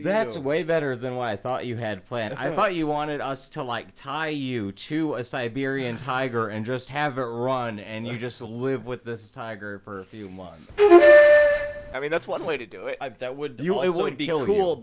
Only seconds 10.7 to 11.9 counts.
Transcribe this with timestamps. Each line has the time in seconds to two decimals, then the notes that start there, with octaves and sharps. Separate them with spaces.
10.79 G#4
10.89 F4
11.00 D5